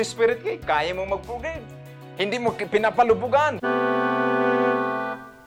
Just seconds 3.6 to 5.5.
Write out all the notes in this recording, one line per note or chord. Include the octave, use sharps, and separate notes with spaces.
C3 A3 B3 G4 B4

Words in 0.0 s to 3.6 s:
Spirit kay, kaya mo mag-forgive. Hindi mo pinapalubugan.